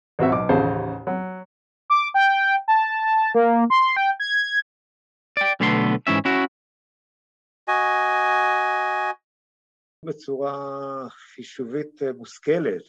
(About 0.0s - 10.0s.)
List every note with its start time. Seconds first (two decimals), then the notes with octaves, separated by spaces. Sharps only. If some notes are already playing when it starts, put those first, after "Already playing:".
0.19 A1 C4 F#4 E5
0.31 B1 D6
0.49 A1 D#2 C#3 F4 C5 A5
1.07 F#3
1.90 D6
2.14 G5
2.68 A5
3.35 A#3
3.70 C6
3.97 G5
4.20 G#6
5.37 D5 G5
5.60 B1 D3 A3 B3 F#5 C6
6.07 G#2 E3 C#4 E5
6.25 C#4 E4 F#4
7.68 F#4 D#5 G#5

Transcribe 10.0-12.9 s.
בצורה חישובית מושכלת,